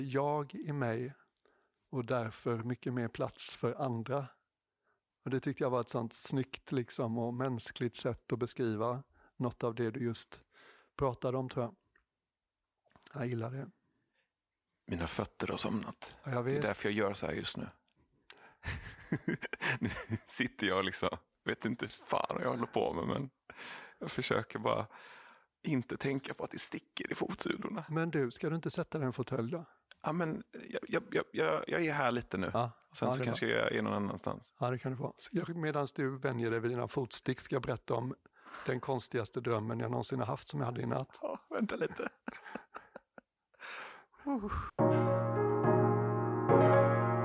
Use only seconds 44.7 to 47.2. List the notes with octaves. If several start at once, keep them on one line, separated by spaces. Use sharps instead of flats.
A#2 F#3 D#4 C#5
C#5
G#4
A#2 F#3 D#4 G#4
A#2 F#3 A#3 C#4 C#5
D#5
C#5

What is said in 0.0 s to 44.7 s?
jag i mig och därför mycket mer plats för andra. Och Det tyckte jag var ett sånt snyggt liksom och mänskligt sätt att beskriva något av det du just pratade om tror jag. Jag gillar det. Mina fötter har somnat. Ja, Det är därför jag gör så här just nu. nu sitter jag liksom, vet inte fan vad jag håller på med, men jag försöker bara inte tänka på att det sticker i fotsulorna. Men du, ska du inte sätta dig i en fåtölj då? Ja, men jag, jag, jag, jag, är här lite nu. Ja, Sen ja, så kanske jag är någon annanstans. Ja, det kan det vara. Medan du vänjer dig vid dina fotstick ska jag berätta om den konstigaste drömmen jag någonsin har haft som jag hade i natt. Ja, vänta lite.